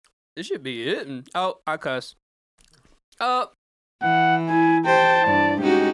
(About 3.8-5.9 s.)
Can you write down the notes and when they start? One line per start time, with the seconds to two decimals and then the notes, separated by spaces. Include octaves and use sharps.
4.02 E3 F#5
4.49 E4 G#5
4.85 G4 C5 G5 A5
5.26 G2 E4 D5
5.61 G#3 C#4 D#4 F#4 G4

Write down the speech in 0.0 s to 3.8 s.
this should be it. And, oh, I cuss. Oh,